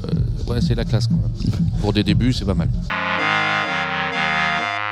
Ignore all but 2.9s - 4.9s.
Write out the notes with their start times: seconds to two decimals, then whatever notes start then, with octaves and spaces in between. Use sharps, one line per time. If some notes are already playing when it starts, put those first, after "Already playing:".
Already playing: F#2 F3 G#3
3.17 G#2 D#3 G#3 F5
3.64 F2 D#3 F#3
4.11 D#2 D#3 F#3 F5
4.58 G#2